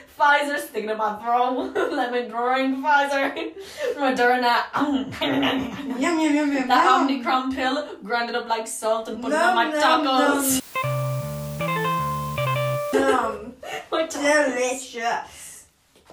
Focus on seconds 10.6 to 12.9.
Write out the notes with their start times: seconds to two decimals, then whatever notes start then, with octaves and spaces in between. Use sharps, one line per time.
10.75 C5
10.84 C3 D5
11.22 D2
11.60 E3 D5
11.68 C5
11.76 A4
11.84 C5
11.98 D2
12.38 C3 D5
12.47 C5
12.56 D5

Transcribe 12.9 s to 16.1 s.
nom, nom. my tacos. Delicious.